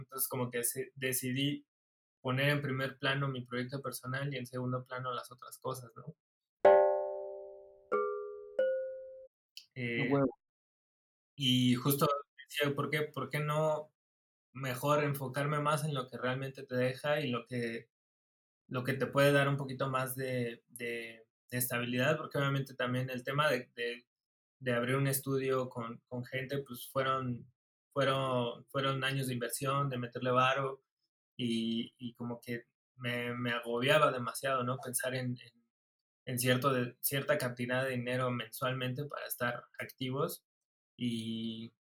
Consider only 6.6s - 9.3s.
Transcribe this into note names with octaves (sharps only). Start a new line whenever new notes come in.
G4 C5 D5 F5 G5 A5
G#4 B4
C5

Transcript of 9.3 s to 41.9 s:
Eh, y justo decía, ¿por qué, ¿por qué no mejor enfocarme más en lo que realmente te deja y lo que, lo que te puede dar un poquito más de, de, estabilidad? Porque obviamente también el tema de, de, abrir un estudio con, con gente, pues fueron, fueron, fueron años de inversión, de meterle varo y, y como que me, agobiaba demasiado, ¿no? Pensar en, cierta cantidad de dinero mensualmente para estar activos y